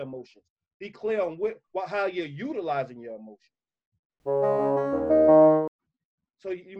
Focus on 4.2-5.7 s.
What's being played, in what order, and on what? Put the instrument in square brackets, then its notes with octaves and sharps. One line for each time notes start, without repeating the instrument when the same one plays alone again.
[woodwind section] C#3
G#3
C#3
C#4
D#2
D#4
D#3